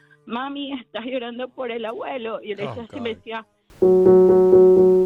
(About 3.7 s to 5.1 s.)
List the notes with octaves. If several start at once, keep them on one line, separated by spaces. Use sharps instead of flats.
F#3
F#3
F#3
F#3
F#3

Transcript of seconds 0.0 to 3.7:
mami, estás llorando por el abuelo. Y yo le decía Oh, así, me decía,